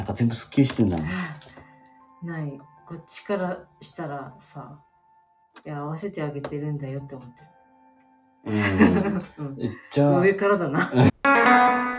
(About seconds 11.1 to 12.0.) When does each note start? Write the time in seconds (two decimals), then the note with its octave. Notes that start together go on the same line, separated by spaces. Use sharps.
11.25 C#4
11.35 A#3
11.46 B3